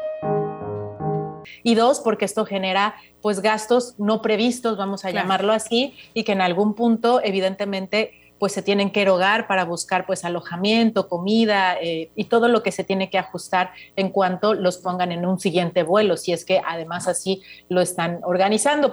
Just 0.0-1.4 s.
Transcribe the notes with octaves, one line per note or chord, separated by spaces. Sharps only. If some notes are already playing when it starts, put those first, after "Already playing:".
Already playing: D#5
D#3 G#3
G#2
D#3 G#3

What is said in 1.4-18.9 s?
y dos, porque esto genera pues gastos no previstos, vamos a llamarlo así, y que en algún punto evidentemente pues se tienen que erogar para buscar pues alojamiento, comida eh, y todo lo que se tiene que ajustar en cuanto los pongan en un siguiente vuelo, si es que además así lo están organizando.